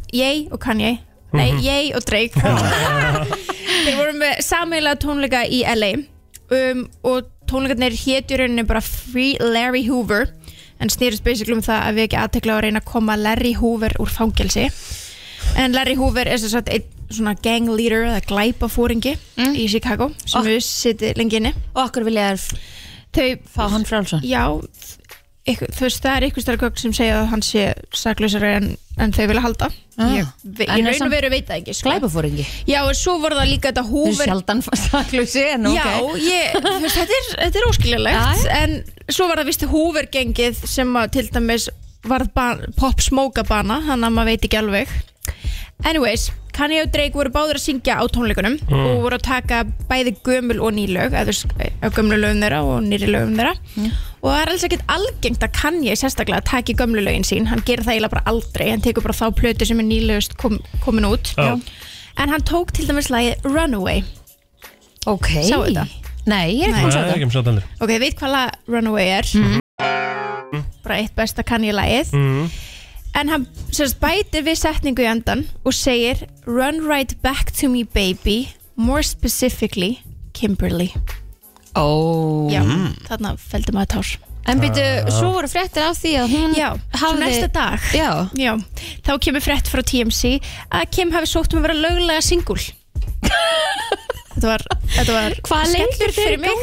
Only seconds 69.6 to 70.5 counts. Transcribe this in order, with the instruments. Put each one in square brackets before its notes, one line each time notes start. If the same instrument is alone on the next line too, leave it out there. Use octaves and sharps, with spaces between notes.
[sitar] C3 [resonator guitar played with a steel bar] G#3 F5 [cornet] F#5
[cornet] G#4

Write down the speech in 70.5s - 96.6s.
Bara eitt besta Kanye lagið. Mm. En hann sérst, bætir við setningu í endan og segir Run right back to me baby more specifically Kimberly Ó Já, þarna feldur maður tár En byrju, svo voru fréttir af því að hún Já, svo hafði næsta dag Já, Já, þá kemur frétt frá TMC að Kim hafi sótt um að vera löglega singul Þetta var, þetta var hvað skellur lengur fyrir mig.